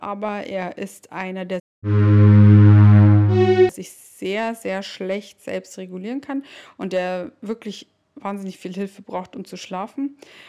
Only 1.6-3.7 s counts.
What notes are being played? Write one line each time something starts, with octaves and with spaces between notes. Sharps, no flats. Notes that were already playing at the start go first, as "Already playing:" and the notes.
G#2
F#4